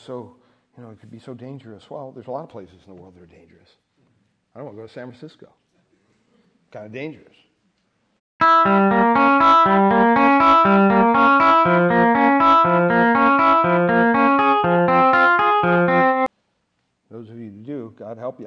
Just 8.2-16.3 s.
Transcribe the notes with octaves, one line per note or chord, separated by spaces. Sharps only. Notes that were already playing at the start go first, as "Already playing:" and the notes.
E4
G3
A#3
C#4
E4
G3
A#3
C#4
E4
G3
A#3
C#4
E4
F3
A#3
C#4
E4
F3
A#3
C#4
E4
F3
A#3
C#4
G#4
F3
C4
F4
G#4
F3
C4